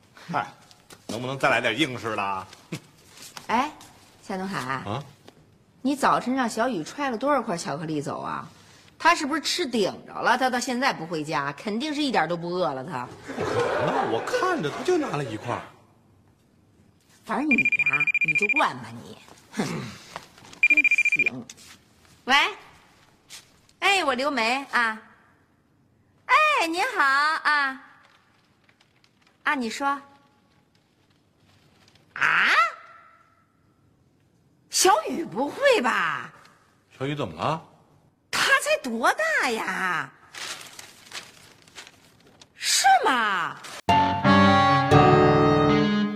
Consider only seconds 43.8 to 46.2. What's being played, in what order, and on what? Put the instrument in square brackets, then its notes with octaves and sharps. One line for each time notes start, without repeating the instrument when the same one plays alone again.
[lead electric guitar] F#2 C#3 [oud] F5 [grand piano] A5
[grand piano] G2 [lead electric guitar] C#3 [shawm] C#4
[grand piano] G5
[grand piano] E1 A2 [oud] D3 F#4 [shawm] D#5
[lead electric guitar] G#3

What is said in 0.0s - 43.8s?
嗨，能不能再来点硬式的啊？哎，夏东海，啊，你早晨让小雨揣了多少块巧克力走啊？他是不是吃顶着了？他到现在不回家，肯定是一点都不饿了。他，那我看着他就拿了一块。反正你呀、你就惯吧你，哼，真行。喂，哎，我刘梅啊，哎，您好啊，啊，你说，啊，小雨不会吧？小雨怎么了？他才多大呀？是吗？